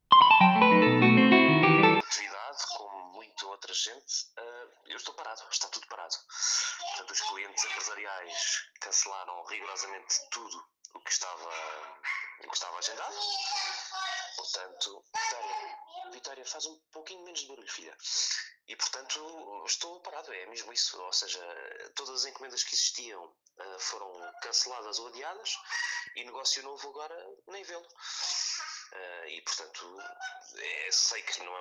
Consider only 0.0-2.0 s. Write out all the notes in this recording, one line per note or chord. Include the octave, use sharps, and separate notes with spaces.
C6
B5
A5
F#3 G5
A3
B4
D#4
B2 A4
A3 F#4
C4
E4 F#4
D#3
E3 G4
G3
A4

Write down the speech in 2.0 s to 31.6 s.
atividade, como muita outra gente, ah, eu estou parado, está tudo parado. Portanto, os clientes empresariais cancelaram rigorosamente tudo o que estava, o que estava agendado. Portanto, Vitória, Vitória, faz um pouquinho menos de barulho, filha. E, portanto, estou parado, é mesmo isso. Ou seja, todas as encomendas que existiam ah, foram canceladas ou adiadas e negócio novo agora nem vê-lo. Ah, e, portanto, é, sei que não é